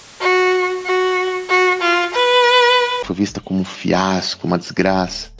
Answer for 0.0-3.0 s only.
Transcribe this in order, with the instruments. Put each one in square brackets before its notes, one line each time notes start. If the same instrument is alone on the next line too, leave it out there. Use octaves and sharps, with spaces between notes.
[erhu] F#4
F#4
F#4
F4
B4